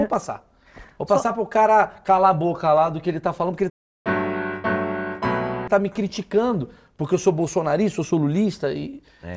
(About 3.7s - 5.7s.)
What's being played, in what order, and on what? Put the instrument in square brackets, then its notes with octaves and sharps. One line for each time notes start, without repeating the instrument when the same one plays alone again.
[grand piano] G1 G2 F#3 A3
G1 G2 F#3 A3
C2 B2 F#3 A3 B5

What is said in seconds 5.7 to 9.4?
tá me criticando, porque eu sou bolsonarista, eu sou lulista, e É.